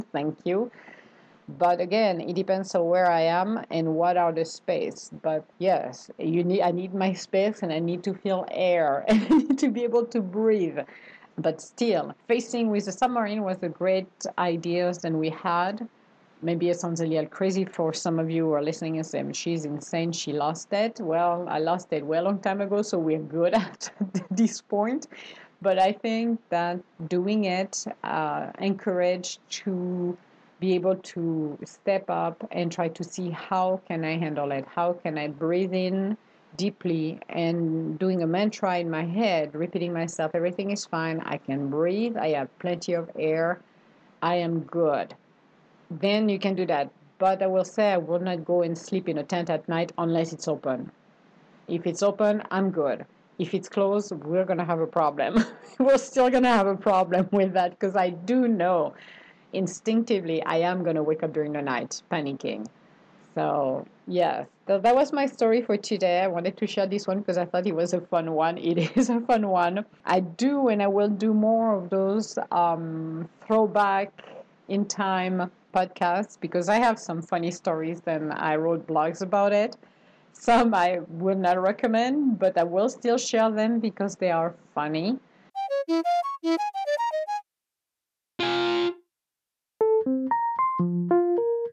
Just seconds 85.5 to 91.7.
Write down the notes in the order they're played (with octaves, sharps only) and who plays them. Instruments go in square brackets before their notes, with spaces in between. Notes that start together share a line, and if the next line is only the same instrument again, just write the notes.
[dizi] G5
C#5
E4
F5
C#6
E4
G#5
G5
D5
A#5
D#5
G#5
[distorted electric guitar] F4 G#5
[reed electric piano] A4
C4
A#5
C6
F3
F4
A#4